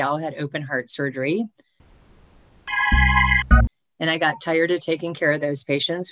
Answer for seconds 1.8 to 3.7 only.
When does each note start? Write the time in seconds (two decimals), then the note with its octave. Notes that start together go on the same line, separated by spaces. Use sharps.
2.67 G#5 B5 C6
2.92 C2 C3
3.51 A#1 G#2 D#5 F#5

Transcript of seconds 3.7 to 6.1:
And I got tired of taking care of those patients.